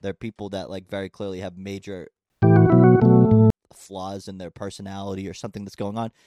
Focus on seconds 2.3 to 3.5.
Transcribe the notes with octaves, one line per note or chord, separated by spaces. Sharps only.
A2 E3 G4
F#4
B2 F#3 E4
F#4
B2 F#3 A3
A2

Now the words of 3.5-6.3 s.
flaws in their personality or something that's going on.